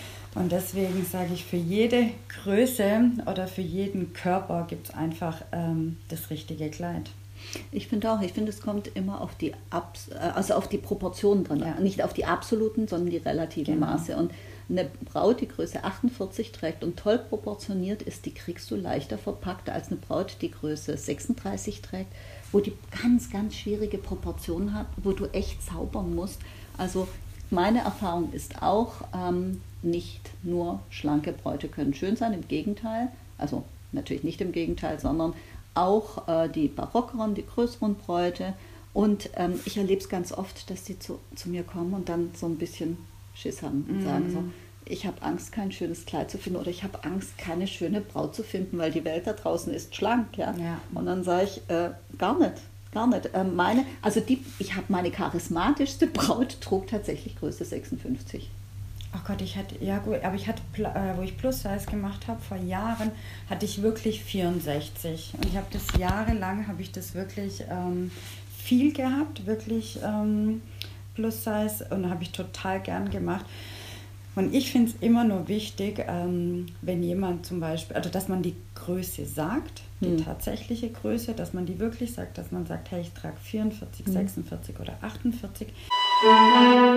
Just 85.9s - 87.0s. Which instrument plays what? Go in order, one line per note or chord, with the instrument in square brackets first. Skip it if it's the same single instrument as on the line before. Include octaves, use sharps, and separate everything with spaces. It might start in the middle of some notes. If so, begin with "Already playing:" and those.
Already playing: [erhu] B5
[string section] A3
B3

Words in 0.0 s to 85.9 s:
Und deswegen sage ich, für jede Größe oder für jeden Körper gibt es einfach ähm, das richtige Kleid. Ich finde auch, ich finde, es kommt immer auf die, Abs also auf die Proportionen dran, ja. nicht auf die absoluten, sondern die relativen genau. Maße. Und eine Braut, die Größe 48 trägt und toll proportioniert ist, die kriegst du leichter verpackt als eine Braut, die Größe 36 trägt, wo die ganz, ganz schwierige Proportionen hat, wo du echt zaubern musst. Also meine Erfahrung ist auch, ähm, nicht nur schlanke Bräute können schön sein, im Gegenteil, also natürlich nicht im Gegenteil, sondern auch äh, die barockeren, die größeren Bräute. Und ähm, ich erlebe es ganz oft, dass die zu, zu mir kommen und dann so ein bisschen Schiss haben und sagen so, ich habe Angst, kein schönes Kleid zu finden oder ich habe Angst, keine schöne Braut zu finden, weil die Welt da draußen ist schlank. Ja? ja. Und dann sage ich, äh, gar nicht, gar nicht. Äh, meine, also die, ich habe meine charismatischste Braut, trug tatsächlich Größe 56. Ach Gott, ich hatte, ja gut, aber ich hatte, äh, wo ich Plus Size gemacht habe, vor Jahren, hatte ich wirklich 64. Und ich habe das jahrelang, habe ich das wirklich ähm, viel gehabt, wirklich ähm, Plus Size und habe ich total gern gemacht. Und ich finde es immer nur wichtig, ähm, wenn jemand zum Beispiel, also dass man die Größe sagt, die hm. tatsächliche Größe, dass man die wirklich sagt, dass man sagt, hey, ich trage 44, hm. 46 oder 48,